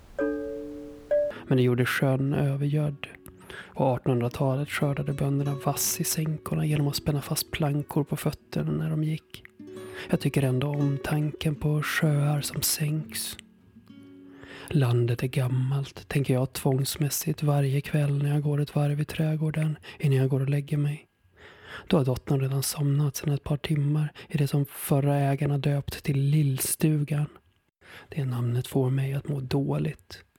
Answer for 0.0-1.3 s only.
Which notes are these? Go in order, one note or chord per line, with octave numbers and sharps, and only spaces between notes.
D4 A4 C#5
D5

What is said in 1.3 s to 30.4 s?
men det gjorde sjön övergödd. Och 1800-talet skördade bönderna vass i sänkorna genom att spänna fast plankor på fötterna när de gick. Jag tycker ändå om tanken på sjöar som sänks. Landet är gammalt, tänker jag tvångsmässigt varje kväll när jag går ett varv i trädgården innan jag går och lägger mig. Då har dottern redan somnat sedan ett par timmar i det som förra ägarna döpt till Lillstugan. Det namnet får mig att må dåligt.